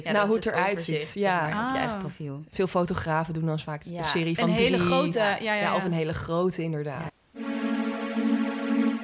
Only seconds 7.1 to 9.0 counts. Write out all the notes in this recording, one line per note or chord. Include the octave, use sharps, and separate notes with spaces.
A3 A#3 C#4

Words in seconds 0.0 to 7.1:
Ja, nou, hoe het eruit ziet, zeg ja. op je eigen Ah. profiel. Veel fotografen doen dan vaak Ja, een serie van Een hele drie. grote, ja, ja, ja. Ja, of een hele grote Ja, inderdaad.